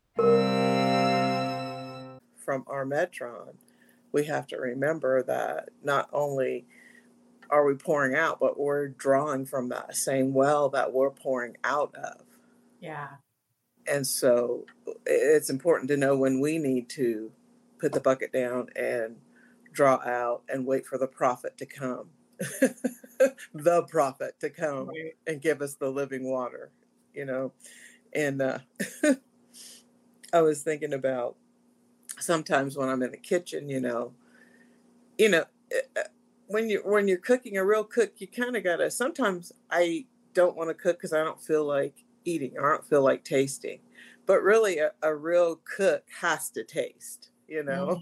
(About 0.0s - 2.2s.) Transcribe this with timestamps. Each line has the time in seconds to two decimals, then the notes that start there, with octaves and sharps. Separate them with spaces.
0.19 C3 G3 A#4 F5 E6